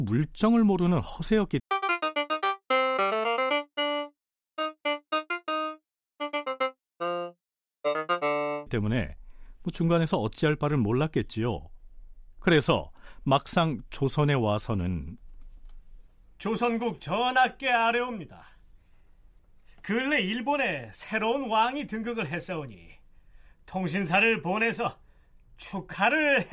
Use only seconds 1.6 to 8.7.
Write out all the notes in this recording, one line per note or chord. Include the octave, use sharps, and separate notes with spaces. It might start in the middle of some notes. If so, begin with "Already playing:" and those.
G4
G4
F4
D#4
D4
D#4
G4
C4
G3
A3
A#3
C4
D4
D4
D#4
D4
D#4
F4
D#4
D4
D4
C4
C4
F3
D3
D#3
F3
D3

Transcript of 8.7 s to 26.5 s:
때문에 뭐 중간에서 어찌할 바를 몰랐겠지요. 그래서 막상 조선에 와서는 조선국 전하께 아뢰옵니다. 근래 일본에 새로운 왕이 등극을 했사오니 통신사를 보내서 축하를